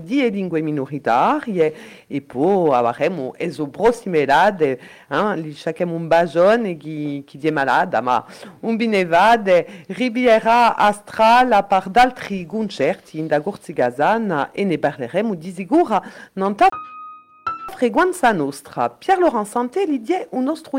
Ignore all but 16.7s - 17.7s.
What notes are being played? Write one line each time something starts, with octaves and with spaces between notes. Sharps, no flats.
D#6
E6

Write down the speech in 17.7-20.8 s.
frequenza nostra. Pier Laurent Santé li die un nostro